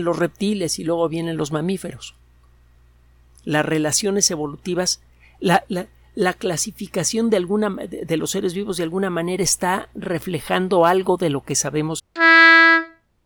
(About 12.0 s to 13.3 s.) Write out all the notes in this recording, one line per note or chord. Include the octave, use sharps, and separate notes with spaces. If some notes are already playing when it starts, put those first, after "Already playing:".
E4